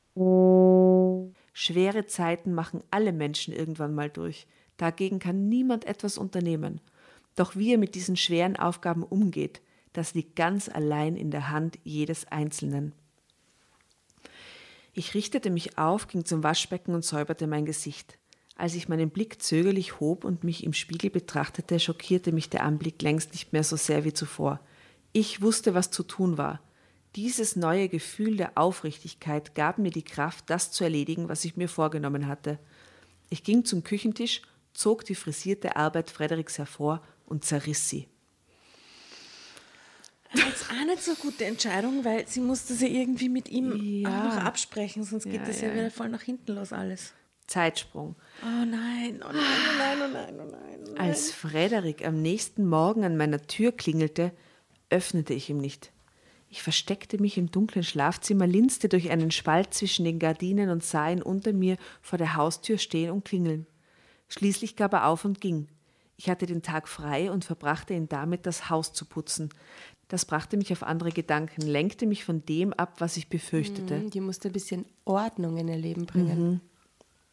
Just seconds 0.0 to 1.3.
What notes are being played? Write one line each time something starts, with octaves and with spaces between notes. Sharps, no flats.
F#3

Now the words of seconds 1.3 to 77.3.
Schwere Zeiten machen alle Menschen irgendwann mal durch. Dagegen kann niemand etwas unternehmen. Doch wie er mit diesen schweren Aufgaben umgeht, das liegt ganz allein in der Hand jedes Einzelnen. Ich richtete mich auf, ging zum Waschbecken und säuberte mein Gesicht. Als ich meinen Blick zögerlich hob und mich im Spiegel betrachtete, schockierte mich der Anblick längst nicht mehr so sehr wie zuvor. Ich wusste, was zu tun war. Dieses neue Gefühl der Aufrichtigkeit gab mir die Kraft, das zu erledigen, was ich mir vorgenommen hatte. Ich ging zum Küchentisch, zog die frisierte Arbeit Frederiks hervor und zerriss sie. Jetzt auch nicht so eine gute Entscheidung, weil sie musste sie irgendwie mit ihm Ja. auch noch absprechen, sonst geht Ja, das ja, ja. wieder voll nach hinten los alles. Zeitsprung. Oh nein, oh nein, oh nein, oh nein, oh nein. Oh nein. Als Frederik am nächsten Morgen an meiner Tür klingelte, öffnete ich ihm nicht. Ich versteckte mich im dunklen Schlafzimmer, linste durch einen Spalt zwischen den Gardinen und sah ihn unter mir vor der Haustür stehen und klingeln. Schließlich gab er auf und ging. Ich hatte den Tag frei und verbrachte ihn damit, das Haus zu putzen. Das brachte mich auf andere Gedanken, lenkte mich von dem ab, was ich befürchtete. Die musste ein bisschen Ordnung in ihr Leben bringen.